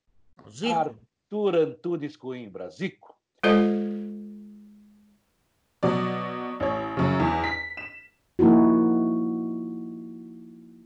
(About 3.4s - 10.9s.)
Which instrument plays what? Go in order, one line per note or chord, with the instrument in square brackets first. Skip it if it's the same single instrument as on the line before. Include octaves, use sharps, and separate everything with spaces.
[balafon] G#3 F4 A4 C5 D5 D#5
[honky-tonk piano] B2 F#3 D5
A1 C#5
F#2 C#3
E2
B6
E7
[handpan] F3 A#3 D#4 E4 F#4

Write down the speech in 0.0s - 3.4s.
Zico. Arthur Antunes Coimbra, Zico.